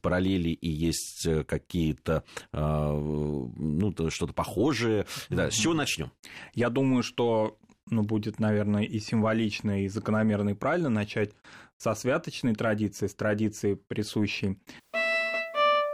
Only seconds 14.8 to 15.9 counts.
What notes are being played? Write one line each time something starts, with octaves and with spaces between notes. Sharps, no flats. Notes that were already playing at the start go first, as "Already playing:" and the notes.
E5
D5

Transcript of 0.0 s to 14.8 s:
параллели, и есть э, какие-то, э, ну, что-то похожее. Да, с чего начнем? Я думаю, что ну, будет, наверное, и символично, и закономерно, и правильно начать со святочной традиции, с традицией, присущей